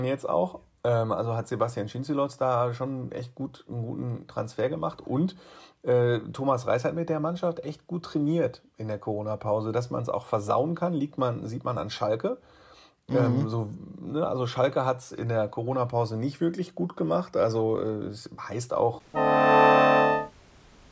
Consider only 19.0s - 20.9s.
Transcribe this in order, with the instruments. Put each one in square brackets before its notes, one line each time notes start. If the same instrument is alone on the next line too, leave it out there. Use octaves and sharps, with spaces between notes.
[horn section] D3 A3 C4 D5 D#5 A5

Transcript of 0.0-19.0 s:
jetzt auch. Ähm, also hat Sebastian Schinzelotz da schon echt gut einen guten Transfer gemacht und äh, Thomas Reis hat mit der Mannschaft echt gut trainiert in der Corona-Pause. Dass man es auch versauen kann, liegt man, sieht man an Schalke. Mhm. Ähm, so, ne, also Schalke hat es in der Corona-Pause nicht wirklich gut gemacht. Also äh, es heißt auch